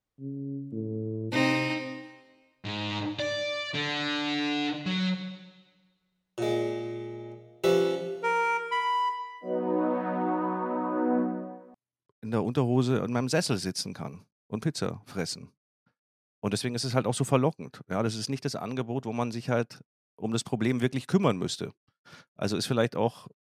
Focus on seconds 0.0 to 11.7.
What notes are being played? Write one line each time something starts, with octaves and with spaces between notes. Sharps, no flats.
C#3
A2
C3 C4 D#4
G#2
D5
D3
F#3
A#2 G#3
F3 G3 C#4 B4 E5
A#4
B5
F#3 B3 D#4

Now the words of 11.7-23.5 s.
in der Unterhose in meinem Sessel sitzen kann und Pizza fressen. Und deswegen ist es halt auch so verlockend. Ja, das ist nicht das Angebot, wo man sich halt um das Problem wirklich kümmern müsste. Also ist vielleicht auch